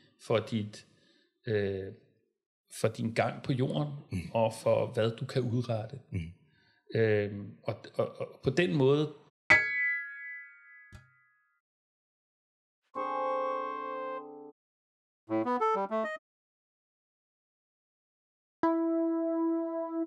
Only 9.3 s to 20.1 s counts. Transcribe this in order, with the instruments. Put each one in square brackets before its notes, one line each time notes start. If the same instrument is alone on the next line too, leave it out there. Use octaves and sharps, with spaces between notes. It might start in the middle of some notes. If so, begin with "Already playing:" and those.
[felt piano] G#6 B6 C#7
[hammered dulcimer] D3 C4 G#4 [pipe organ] C5 [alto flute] C#6
[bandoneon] A2
B3
A4
G3
A3
D#5
[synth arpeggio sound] E4